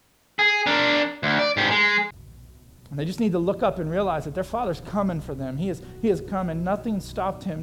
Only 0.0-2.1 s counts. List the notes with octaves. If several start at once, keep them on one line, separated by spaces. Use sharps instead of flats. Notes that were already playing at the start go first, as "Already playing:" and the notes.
G#4
D4 A#4
D2
D5
G#2 G4
G#3